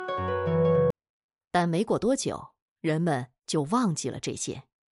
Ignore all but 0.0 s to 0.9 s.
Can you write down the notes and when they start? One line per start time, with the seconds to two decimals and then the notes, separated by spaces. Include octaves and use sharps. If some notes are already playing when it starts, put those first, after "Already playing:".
Already playing: F#4
0.08 C#5
0.17 F#2
0.28 B4
0.46 E3 C#5
0.65 C#5
0.75 C#3